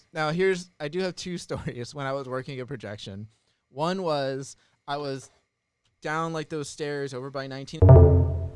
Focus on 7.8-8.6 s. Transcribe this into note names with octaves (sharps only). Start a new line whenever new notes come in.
F#2
C3
F2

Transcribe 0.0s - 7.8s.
now. Here's I do have two stories when I was working at projection. One was I was down like those stairs over by 19